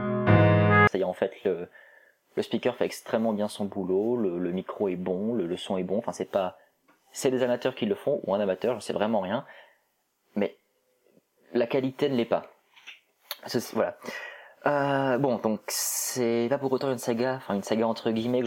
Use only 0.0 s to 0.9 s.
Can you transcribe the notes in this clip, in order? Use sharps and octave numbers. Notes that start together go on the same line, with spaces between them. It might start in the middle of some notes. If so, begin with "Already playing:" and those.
Already playing: B2 G#3
G#2 E3 G#3
G#4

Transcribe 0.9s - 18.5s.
C'est-à-dire en fait le, le speaker fait extrêmement bien son boulot, le, le micro est bon, le, le son est bon. Enfin c'est pas, c'est des amateurs qui le font ou un amateur, je sais vraiment rien. Mais la qualité ne l'est pas. Ceci, voilà. Euh, bon, donc c'est pas pour autant une saga, enfin une saga entre guillemets que